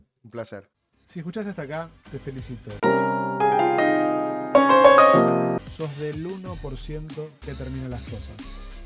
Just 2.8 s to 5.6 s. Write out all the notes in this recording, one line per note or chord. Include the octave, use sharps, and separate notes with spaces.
C3 G3 C#4 A#4 A#5
G#4 G#5
G5
F4 F5
D#4 D#5
C#4 C#5
C5 C6
C#5 C#6
D#5 D#6
C3 F3 A#3